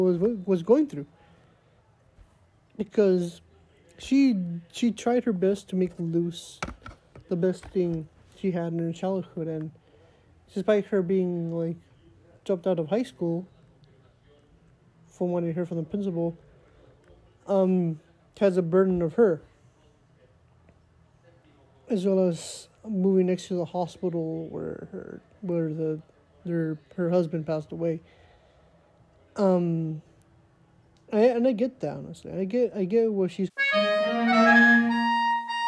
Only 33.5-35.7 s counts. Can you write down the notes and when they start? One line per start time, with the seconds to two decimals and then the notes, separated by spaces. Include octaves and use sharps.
33.59 C#5
33.72 G#3 D#5
34.02 A#3
34.27 F#5
34.31 A#3 E5
34.46 G#5
34.90 A#5
35.49 A#5